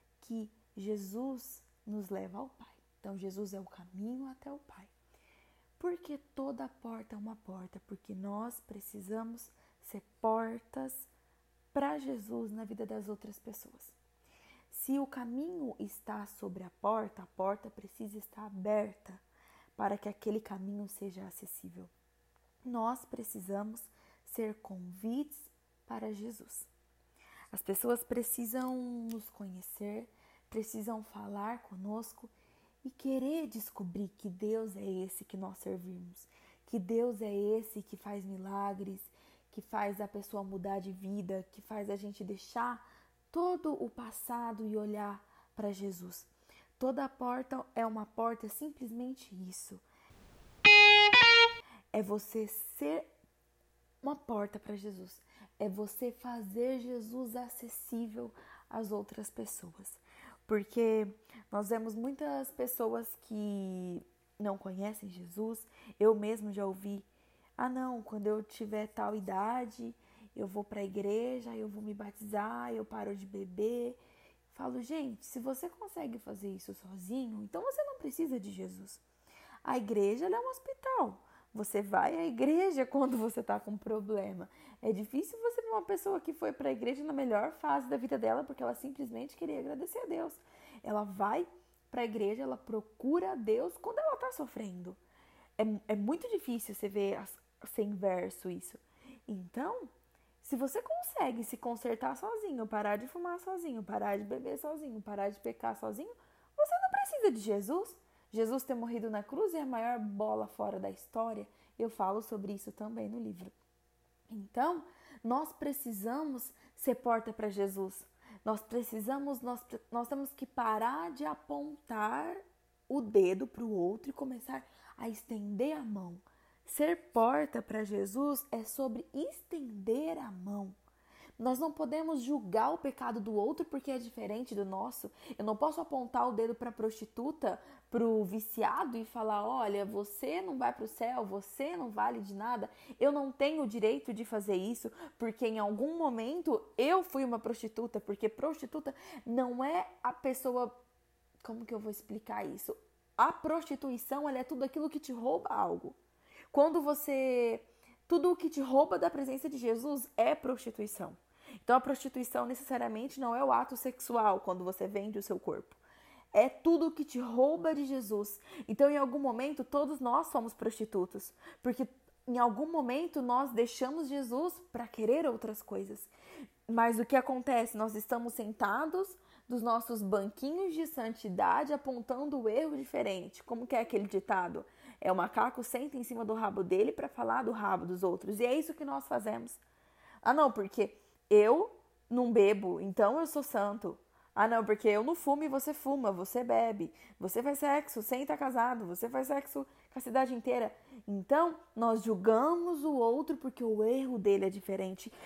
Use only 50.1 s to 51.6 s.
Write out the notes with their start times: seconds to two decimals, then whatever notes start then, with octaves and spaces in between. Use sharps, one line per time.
50.66 G#4
51.14 B4
51.23 A#4